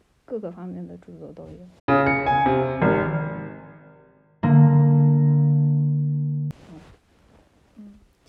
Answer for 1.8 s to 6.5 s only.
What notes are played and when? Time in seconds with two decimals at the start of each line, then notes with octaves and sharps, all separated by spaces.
1.88 C#3
2.06 C#7
2.26 G#5
2.46 C3
2.82 G#1
4.43 D3 A#3